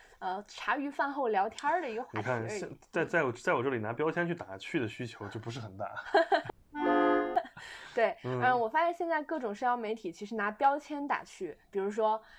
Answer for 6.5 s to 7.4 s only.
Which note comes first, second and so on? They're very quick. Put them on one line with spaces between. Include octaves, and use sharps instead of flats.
D4 B3 F4 G#4 F3